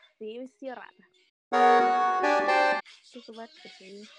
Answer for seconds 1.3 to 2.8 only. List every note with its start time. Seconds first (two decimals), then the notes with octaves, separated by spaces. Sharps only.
1.53 B3 G#4 A#4 C#5 F#5
1.79 F#4
2.23 D4 G4 D5 G#5
2.48 C5 D5 G5 A5